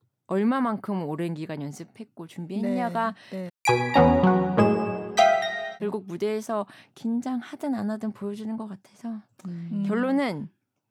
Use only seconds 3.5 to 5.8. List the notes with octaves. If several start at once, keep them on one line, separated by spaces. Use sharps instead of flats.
B2 G#5 B6 D7
E2 B3 C#4 A#5
F#3 F#4
F#2 A2 G#3 G#4 E7
E5 F5 G5 D#6 G6 B6
A#6